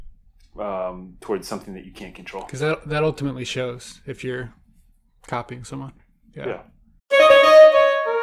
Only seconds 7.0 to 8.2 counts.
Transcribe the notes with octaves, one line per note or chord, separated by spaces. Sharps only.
C#5
D#5
C#5
D#5
C#5
A#4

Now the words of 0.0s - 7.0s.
um, towards something that you can't control. because that that ultimately shows if you're copying someone yeah, Yeah.